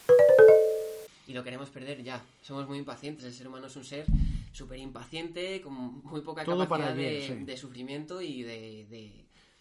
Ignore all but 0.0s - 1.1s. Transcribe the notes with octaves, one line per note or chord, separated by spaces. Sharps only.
B4
D5
C5
A4
D#5